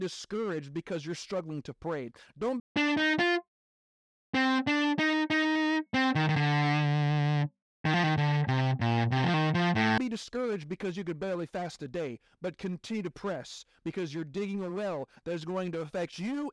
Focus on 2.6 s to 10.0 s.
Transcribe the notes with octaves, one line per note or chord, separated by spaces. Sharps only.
D4
D#4
F4
C4
D4
D#4
D#4
C4
D#3
D#3
D3
D#3
F3
D#3
D3
C3
A#2
C3
F3
D#3
F3
A2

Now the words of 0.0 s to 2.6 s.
discouraged because you're struggling to pray. Don't